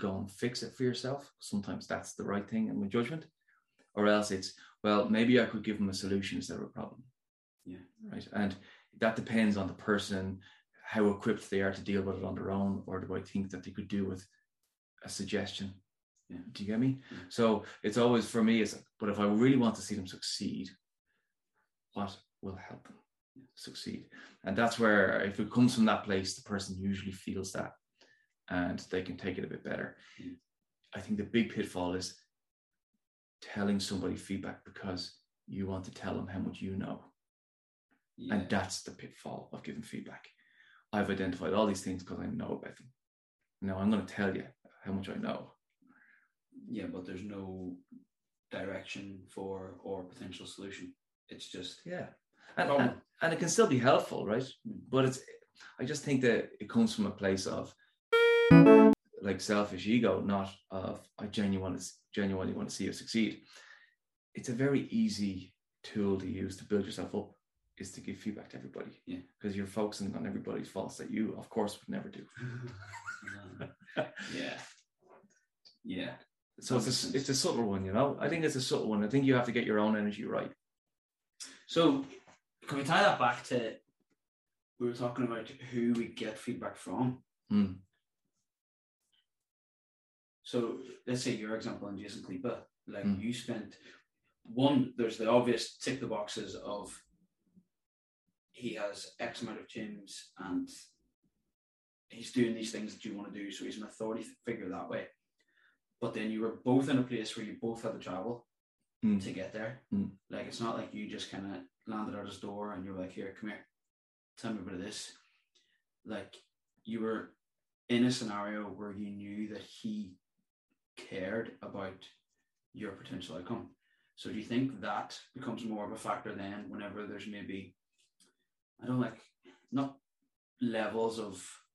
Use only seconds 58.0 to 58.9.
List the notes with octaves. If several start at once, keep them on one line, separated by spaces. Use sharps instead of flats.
A#4
E3 B3 C#4
A3 E4